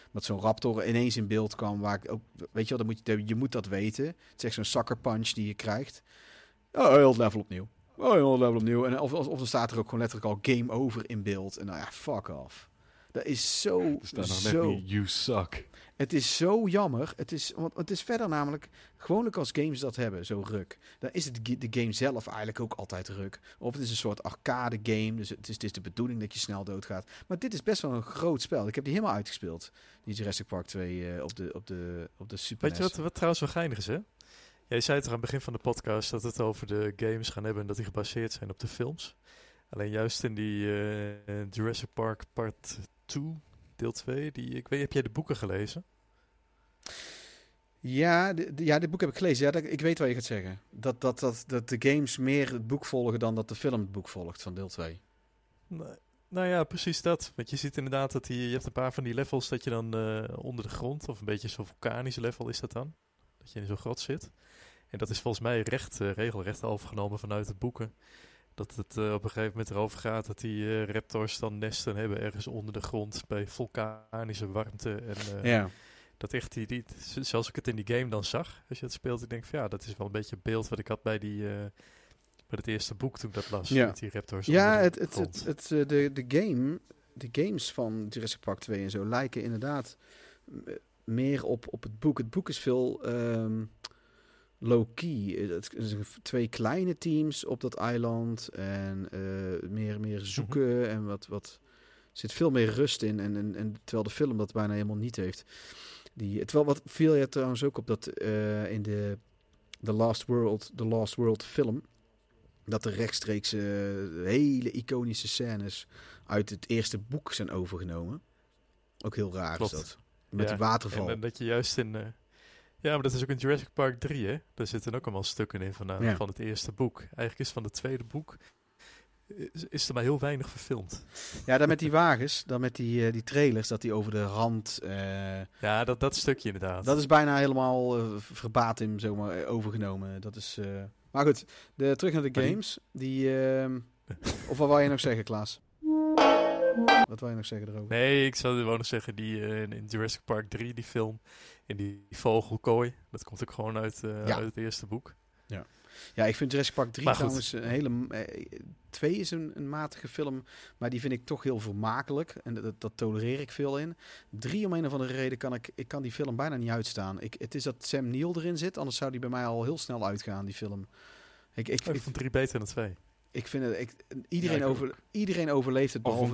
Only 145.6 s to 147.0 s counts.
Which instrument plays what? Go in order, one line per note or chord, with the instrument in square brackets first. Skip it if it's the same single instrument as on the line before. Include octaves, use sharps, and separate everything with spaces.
[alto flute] D#4
[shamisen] E3 A3 C#4 [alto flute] D#5
[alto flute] C5
A#3
[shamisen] G4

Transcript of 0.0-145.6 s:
met zo'n raptor ineens in beeld kwam, waar ik ook, weet je wel, dan moet je, je moet dat weten. Het is echt zo'n sucker punch die je krijgt. Oh, heel level opnieuw. Oh, heel level opnieuw. En of, of, of dan staat er ook gewoon letterlijk al game over in beeld. En nou ja, fuck off. Dat is zo, Er staat nog zo... net niet, you suck. Het is zo jammer. Het is, want het is verder namelijk, gewoonlijk als games dat hebben, zo ruk. Dan is het de game zelf eigenlijk ook altijd ruk. Of het is een soort arcade game, dus het is, het is de bedoeling dat je snel doodgaat. Maar dit is best wel een groot spel. Ik heb die helemaal uitgespeeld, die Jurassic Park 2 eh, op, de, op, de, op de Super Weet je wat, wat trouwens wel geinig is, hè? Jij zei toch aan het begin van de podcast dat het over de games gaan hebben en dat die gebaseerd zijn op de films. Alleen juist in die eh, Jurassic Park Part 2, deel 2, die, ik weet, heb jij de boeken gelezen? Ja, de, de- ja, dit boek heb ik gelezen. Ja, dat, ik weet wat je gaat zeggen. Dat, dat, dat, dat de games meer het boek volgen dan dat de film het boek volgt van deel 2. Nou, nou ja, precies dat. Want je ziet inderdaad dat die, je hebt een paar van die levels dat je dan eh, onder de grond, of een beetje zo'n vulkanisch level is dat dan. Dat je in zo'n grot zit. En dat is volgens mij recht, eh, regelrecht overgenomen vanuit de boeken. Dat het eh, op een gegeven moment erover gaat dat die eh, raptors dan nesten hebben ergens onder de grond bij vulkanische warmte. En eh, Ja. dat echt die, die, zoals ik het in die game dan zag, als je het speelt, ik denk van ja, dat is wel een beetje het beeld wat ik had bij die, bij het eerste boek toen ik dat las. Ja. Met die raptors Ja, het, het, het, het, de, de game de games van Jurassic Park 2 en zo lijken inderdaad meer op, op het boek. Het boek is veel ehm, low-key. Eh, Het zijn twee kleine teams op dat eiland en eh, meer, meer zoeken en wat, wat er zit veel meer rust in. En, en, en terwijl de film dat bijna helemaal niet heeft. Die, terwijl wat viel je trouwens ook op dat eh, in de The Last World, The Last World film. Dat er rechtstreeks eh, hele iconische scènes uit het eerste boek zijn overgenomen. Ook heel raar Klopt. is dat. Met Ja, die waterval. En, en dat je juist in... eh, ja, maar dat is ook in Jurassic Park 3, hè? Daar zitten ook allemaal stukken in van, Ja. van het eerste boek. Eigenlijk is van het tweede boek... Is, is er maar heel weinig verfilmd. Ja, dan met die wagens, dan met die, eh, die trailers, dat die over de rand... eh, Ja, dat, dat stukje inderdaad. dat is bijna helemaal eh, verbatim zomaar eh, overgenomen. Dat is... eh, Maar goed, de, terug naar de games. Die... ehm, Of wat wil je nog zeggen, Klaas?